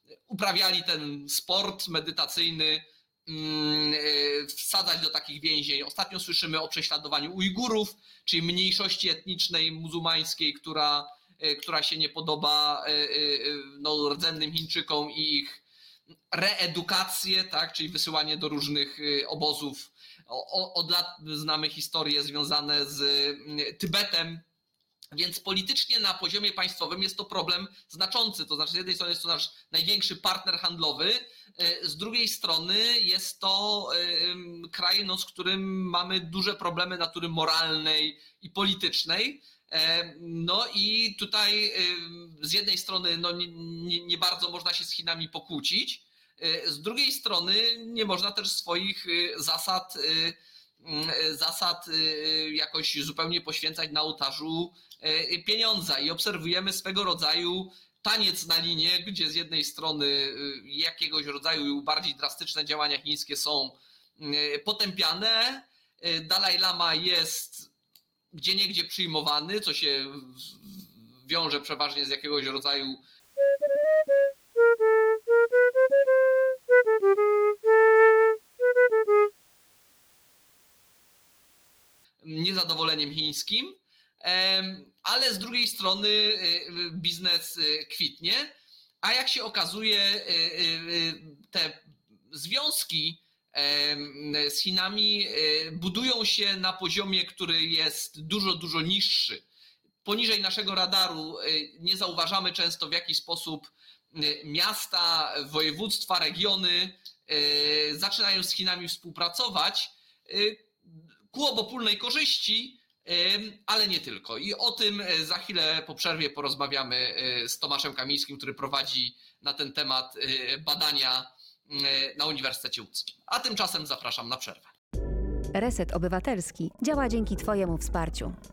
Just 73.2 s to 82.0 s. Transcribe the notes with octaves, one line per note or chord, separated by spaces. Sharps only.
C#5
D5
C#5
D5
D#5
C#5
A#4
A4
A#4
B4
C5
C#5
C5
B4
A4
G4
G#4
A4
B4
B4
A4
G#4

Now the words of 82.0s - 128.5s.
niezadowoleniem chińskim, ale z drugiej strony biznes kwitnie, a jak się okazuje, te związki z Chinami budują się na poziomie, który jest dużo, dużo niższy. Poniżej naszego radaru nie zauważamy często w jaki sposób miasta, województwa, regiony zaczynają z Chinami współpracować ku obopólnej korzyści, ale nie tylko. I o tym za chwilę po przerwie porozmawiamy z Tomaszem Kamińskim, który prowadzi na ten temat badania E, na Uniwersytecie Łódzkim. A tymczasem zapraszam na przerwę. Reset Obywatelski działa dzięki Twojemu wsparciu.